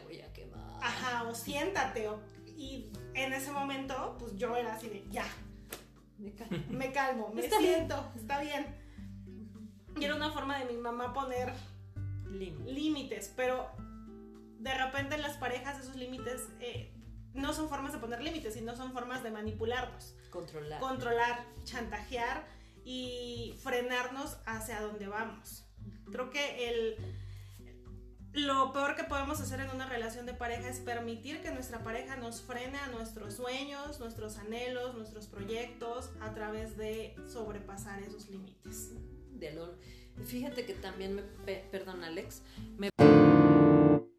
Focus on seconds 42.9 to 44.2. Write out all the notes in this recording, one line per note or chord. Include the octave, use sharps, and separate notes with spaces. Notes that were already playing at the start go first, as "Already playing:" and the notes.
F2 A2 D3 D#3